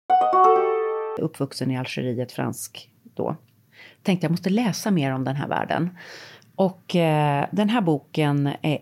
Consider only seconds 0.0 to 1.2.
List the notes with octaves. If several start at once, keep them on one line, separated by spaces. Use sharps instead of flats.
F#5
D#5
F#4
A4
G4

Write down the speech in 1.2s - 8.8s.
uppvuxen i Algeriet, fransk då. Tänkte jag måste läsa mer om den här världen. Och eh, den här boken är,